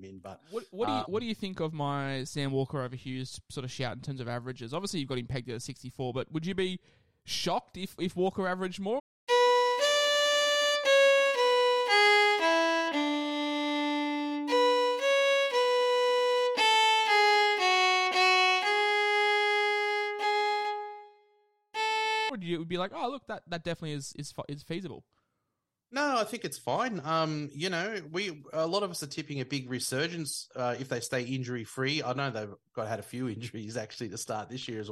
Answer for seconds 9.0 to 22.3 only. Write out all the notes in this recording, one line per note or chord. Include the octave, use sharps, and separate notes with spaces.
B4
D5
C#5
B4
G#4
E4
D4
B4
C#5
B4
A4
G#4
F#4
F#4
G#4
G#4
A4